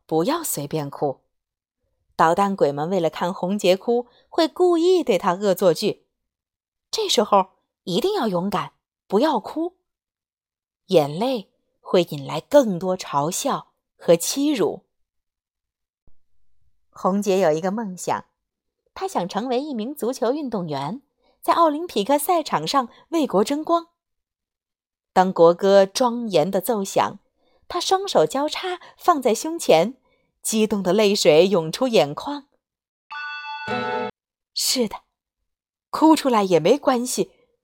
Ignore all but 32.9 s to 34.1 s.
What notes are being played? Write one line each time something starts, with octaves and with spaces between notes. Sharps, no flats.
A5 D6 F#6
G#3 B3 A4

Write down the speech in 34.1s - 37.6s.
是的，哭出来也没关系，